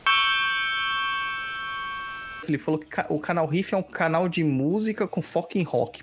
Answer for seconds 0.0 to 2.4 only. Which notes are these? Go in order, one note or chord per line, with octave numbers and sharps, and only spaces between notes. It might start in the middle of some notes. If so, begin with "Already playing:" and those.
C#6 E6 G6 C#7 E7 G7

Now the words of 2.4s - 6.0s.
Felipe falou que ca- o canal Riff é um canal de música com foco em rock,